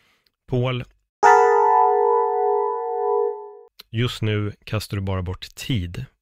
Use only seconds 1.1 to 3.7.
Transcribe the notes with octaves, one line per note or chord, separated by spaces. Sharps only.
G#4 A#4 F#5 A5 B5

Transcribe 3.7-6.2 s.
Just nu kastar du bara bort tid